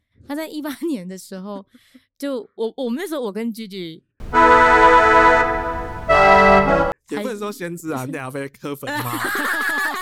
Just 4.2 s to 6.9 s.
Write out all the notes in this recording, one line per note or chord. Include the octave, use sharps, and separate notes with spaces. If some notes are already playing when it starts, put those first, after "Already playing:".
B3 E4 A4 B4
D3 G3 E5
E3 C#4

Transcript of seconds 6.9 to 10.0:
也不能说先知啊， 等下被磕粉骂。